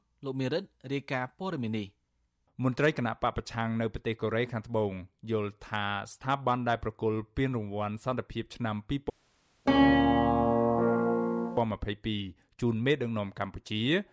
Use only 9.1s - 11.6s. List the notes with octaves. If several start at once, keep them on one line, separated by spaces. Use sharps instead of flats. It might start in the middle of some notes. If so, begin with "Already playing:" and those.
D2 A#2 C#4
F3 A#3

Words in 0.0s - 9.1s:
លោកមេរិតរាយការណ៍ព័ត៌មាននេះមន្ត្រីគណៈបពប្រឆាំងនៅប្រទេសកូរ៉េខាងត្បូងយល់ថាស្ថាប័នដែលប្រគល់ពានរង្វាន់សន្តិភាពឆ្នាំ